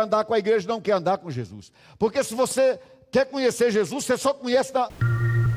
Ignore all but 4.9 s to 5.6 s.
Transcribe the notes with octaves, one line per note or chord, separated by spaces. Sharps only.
A#2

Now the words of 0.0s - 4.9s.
andar com a igreja não quer andar com Jesus. Porque se você quer conhecer Jesus, você só conhece na,